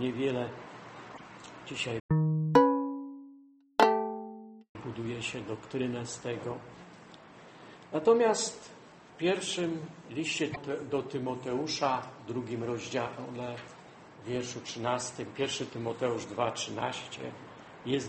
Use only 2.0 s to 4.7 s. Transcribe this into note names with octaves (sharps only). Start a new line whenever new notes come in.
D#3
C#4 B4
A3 G4